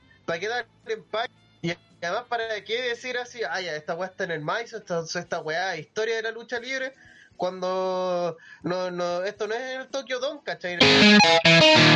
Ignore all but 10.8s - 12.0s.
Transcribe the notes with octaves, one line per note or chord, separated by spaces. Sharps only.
C4 G#4
G#3
E5 G#5
E3
D#4
A#2 D#3